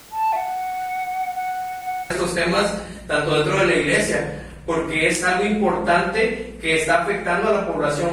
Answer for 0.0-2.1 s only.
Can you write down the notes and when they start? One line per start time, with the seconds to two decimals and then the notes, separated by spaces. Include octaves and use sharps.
0.12 A5
0.33 E5
0.36 F#5
1.35 F#5
1.85 F#5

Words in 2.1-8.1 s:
estos temas tanto dentro de la iglesia, porque es algo importante que está afectando a la población